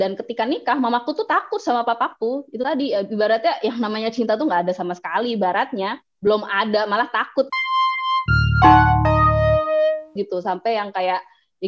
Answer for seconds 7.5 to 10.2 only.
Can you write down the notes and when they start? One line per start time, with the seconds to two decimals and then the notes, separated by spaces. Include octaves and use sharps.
7.52 C6
8.28 D1 F6
8.62 D#4 F#5 C6 C#6
9.05 D#5 A#5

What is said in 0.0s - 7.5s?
dan ketika nikah mamaku tuh takut sama papaku. Itu tadi eh, ibaratnya yang namanya cinta tuh nggak ada sama sekali ibaratnya. Belum ada, malah takut